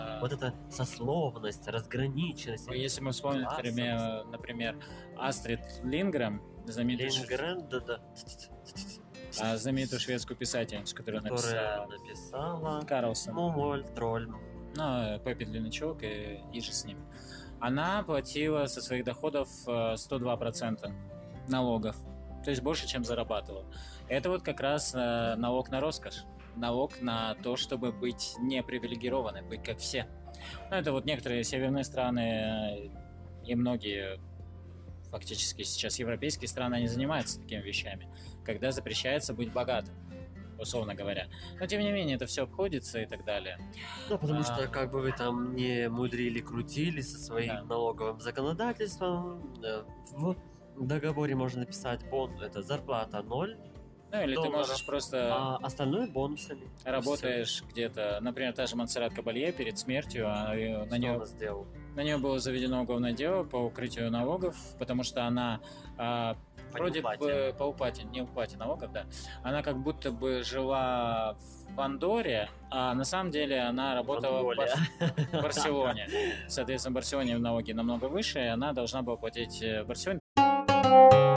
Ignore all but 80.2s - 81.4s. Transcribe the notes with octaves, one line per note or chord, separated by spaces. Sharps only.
C#4
C#4
C4
C#3